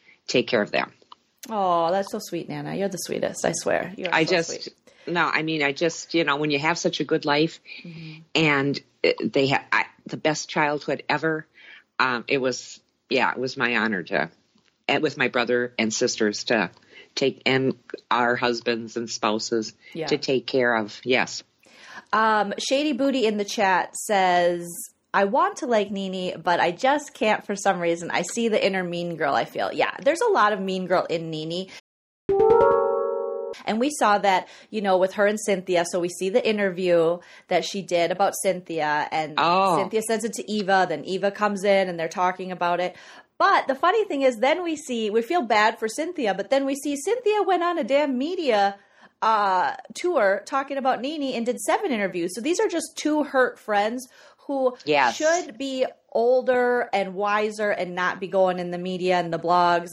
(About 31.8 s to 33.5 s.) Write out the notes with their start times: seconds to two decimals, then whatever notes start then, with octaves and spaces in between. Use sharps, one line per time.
32.29 G4
32.40 A4
32.50 A#4
32.61 C#5
32.71 A#4